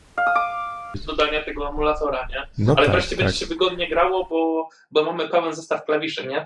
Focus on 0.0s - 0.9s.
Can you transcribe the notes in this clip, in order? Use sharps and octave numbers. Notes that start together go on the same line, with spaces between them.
F5
D#6
D6